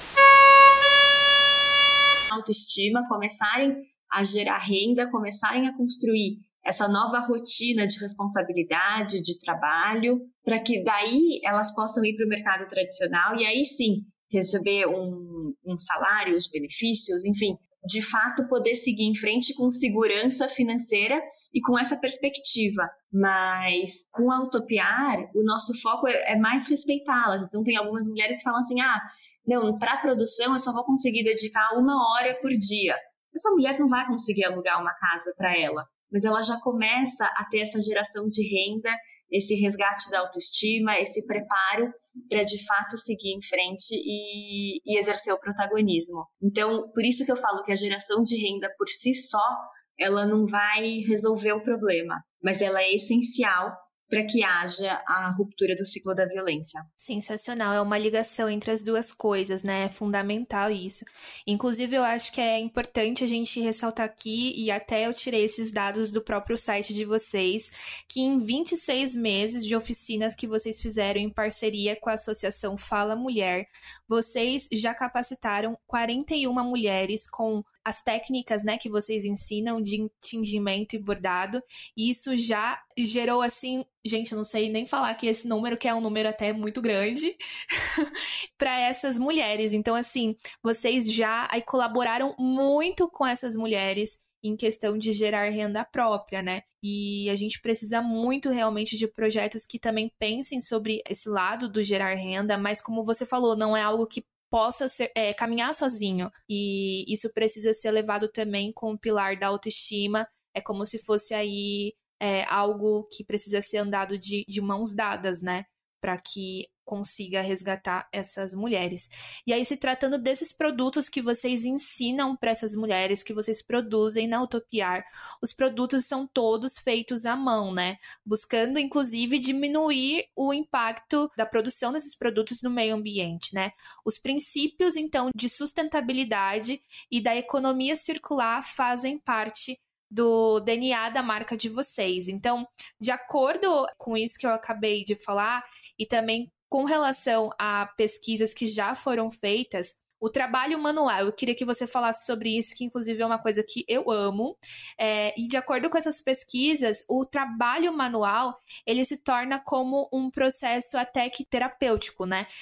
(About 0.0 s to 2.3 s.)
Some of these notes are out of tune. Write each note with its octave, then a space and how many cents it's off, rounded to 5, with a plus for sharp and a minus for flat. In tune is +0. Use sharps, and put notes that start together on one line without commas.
C#5 -10
C#5 +40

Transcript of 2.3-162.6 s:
autoestima, começarem a gerar renda, começarem a construir essa nova rotina de responsabilidade, de trabalho, para que daí elas possam ir para o mercado tradicional e aí sim receber um, um salário, os benefícios, enfim, de fato poder seguir em frente com segurança financeira e com essa perspectiva. Mas com a Utopiar, o nosso foco é, é mais respeitá-las. Então tem algumas mulheres que falam assim: ah, não, para produção eu só vou conseguir dedicar uma hora por dia. Essa mulher não vai conseguir alugar uma casa para ela, mas ela já começa a ter essa geração de renda esse resgate da autoestima, esse preparo para de fato seguir em frente e, e, exercer o protagonismo. Então, por isso que eu falo que a geração de renda por si só, ela não vai resolver o problema, mas ela é essencial para que haja a ruptura do ciclo da violência. Sensacional, é uma ligação entre as duas coisas, né? É fundamental isso. Inclusive, eu acho que é importante a gente ressaltar aqui, e até eu tirei esses dados do próprio site de vocês, que em 26 meses de oficinas que vocês fizeram em parceria com a Associação Fala Mulher, vocês já capacitaram 41 mulheres com as técnicas, né, que vocês ensinam de tingimento e bordado, e isso já gerou assim, gente, eu não sei nem falar que esse número que é um número até muito grande para essas mulheres. Então assim, vocês já aí colaboraram muito com essas mulheres em questão de gerar renda própria, né? E a gente precisa muito realmente de projetos que também pensem sobre esse lado do gerar renda, mas como você falou, não é algo que possa ser, é, caminhar sozinho. E isso precisa ser levado também com o pilar da autoestima. É como se fosse aí é, algo que precisa ser andado de, de mãos dadas, né? Para que consiga resgatar essas mulheres. E aí, se tratando desses produtos que vocês ensinam para essas mulheres, que vocês produzem na Utopiar, os produtos são todos feitos à mão, né? Buscando, inclusive, diminuir o impacto da produção desses produtos no meio ambiente, né? Os princípios, então, de sustentabilidade e da economia circular fazem parte do DNA da marca de vocês. Então, de acordo com isso que eu acabei de falar, e também com relação a pesquisas que já foram feitas, o trabalho manual, eu queria que você falasse sobre isso, que inclusive é uma coisa que eu amo. É, e de acordo com essas pesquisas, o trabalho manual ele se torna como um processo até que terapêutico, né?